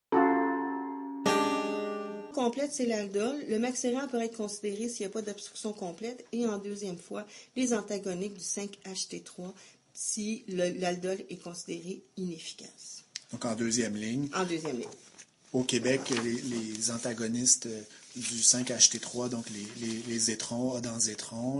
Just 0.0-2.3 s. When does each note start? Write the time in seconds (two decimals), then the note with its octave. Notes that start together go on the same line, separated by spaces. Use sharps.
0.12 C#4 F4 F#4 A4
1.26 G#3 D4 G4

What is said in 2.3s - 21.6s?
complète, c'est l'aldol. Le maxéran peut être considéré s'il n'y a pas d'obstruction complète. Et en deuxième fois, les antagoniques du 5-HT3 si l'aldol est considéré inefficace. Donc en deuxième ligne. En deuxième ligne. Au Québec, les antagonistes du 5-HT3, donc les, les, les étrons, odanzétron,